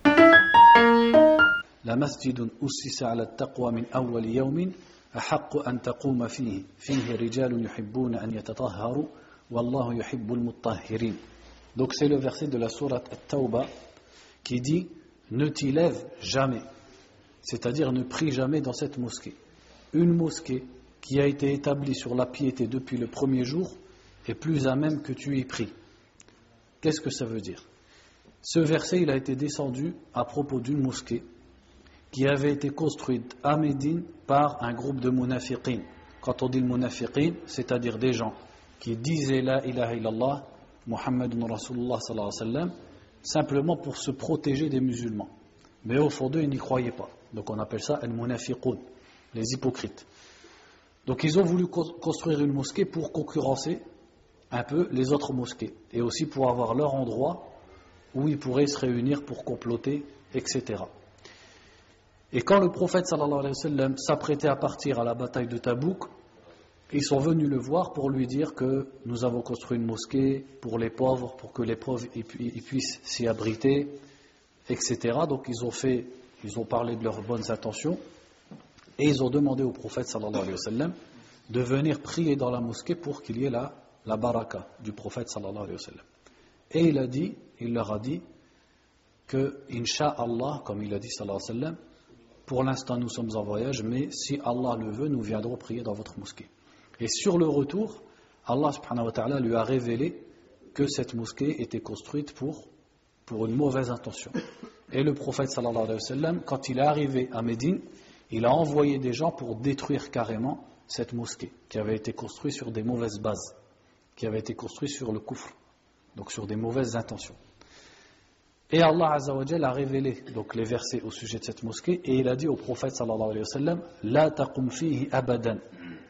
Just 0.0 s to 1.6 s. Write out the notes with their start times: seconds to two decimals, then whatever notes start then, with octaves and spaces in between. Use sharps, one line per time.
0.05 D4
0.17 E4
0.33 G#6
0.54 A#5
0.75 A#3
1.14 D#4
1.39 F6